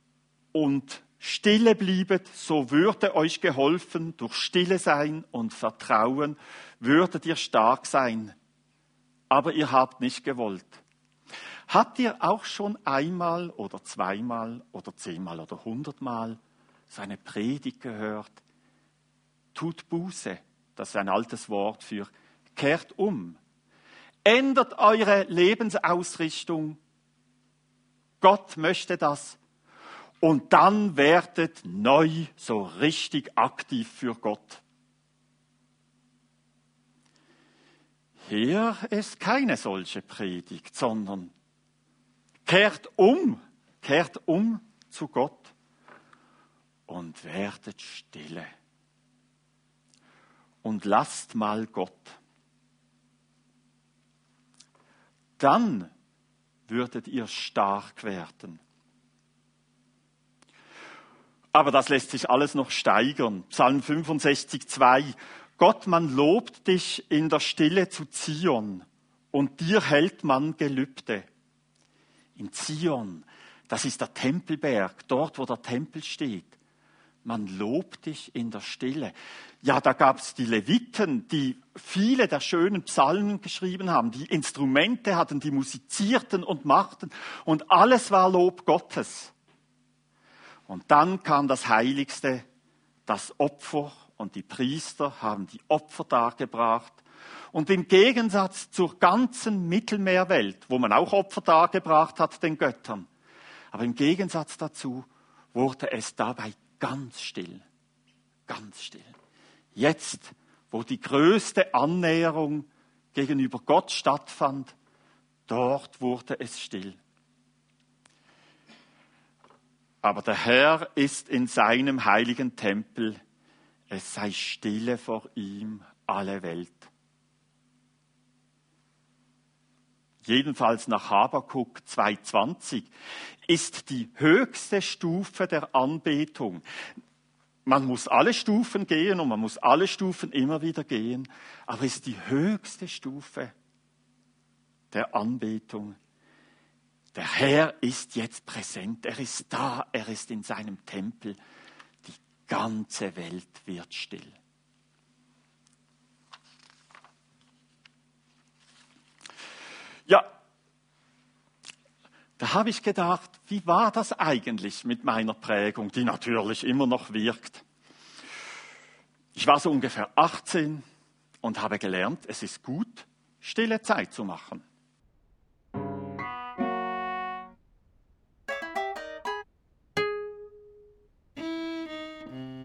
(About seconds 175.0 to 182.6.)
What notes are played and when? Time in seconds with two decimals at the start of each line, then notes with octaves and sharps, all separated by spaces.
175.74 G2 C#3
176.19 B3 C#6 B6 C7
176.58 F#3 A#3 F#4
178.48 C#5 E5 D6
178.62 E4
178.75 G4 E5 D6
178.96 D#4 A#4 D5 D#5
179.25 G#4 B5
179.97 G#4
181.36 E4
181.89 D#4
182.31 C3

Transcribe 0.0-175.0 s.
und stille bliebet, so würde euch geholfen, durch Stille sein und Vertrauen würdet ihr stark sein aber ihr habt nicht gewollt. Habt ihr auch schon einmal oder zweimal oder zehnmal oder hundertmal seine Predigt gehört? Tut Buße, das ist ein altes Wort für kehrt um. Ändert eure Lebensausrichtung. Gott möchte das. Und dann werdet neu so richtig aktiv für Gott. Hier ist keine solche Predigt, sondern kehrt um, kehrt um zu Gott und werdet stille. Und lasst mal Gott. Dann würdet ihr stark werden. Aber das lässt sich alles noch steigern. Psalm 65, 2. Gott, man lobt dich in der Stille zu Zion und dir hält man Gelübde. In Zion, das ist der Tempelberg, dort wo der Tempel steht. Man lobt dich in der Stille. Ja, da gab's die Leviten, die viele der schönen Psalmen geschrieben haben, die Instrumente hatten, die musizierten und machten und alles war Lob Gottes. Und dann kam das Heiligste, das Opfer und die Priester haben die Opfer dargebracht. Und im Gegensatz zur ganzen Mittelmeerwelt, wo man auch Opfer dargebracht hat den Göttern, aber im Gegensatz dazu wurde es dabei ganz still. Ganz still. Jetzt, wo die größte Annäherung gegenüber Gott stattfand, dort wurde es still. Aber der Herr ist in seinem heiligen Tempel, es sei stille vor ihm alle Welt. Jedenfalls nach Habakuk 2,20 ist die höchste Stufe der Anbetung. Man muss alle Stufen gehen und man muss alle Stufen immer wieder gehen, aber ist die höchste Stufe der Anbetung. Der Herr ist jetzt präsent, er ist da, er ist in seinem Tempel. Ganze Welt wird still. Ja, da habe ich gedacht, wie war das eigentlich mit meiner Prägung, die natürlich immer noch wirkt. Ich war so ungefähr 18 und habe gelernt, es ist gut, stille Zeit zu machen.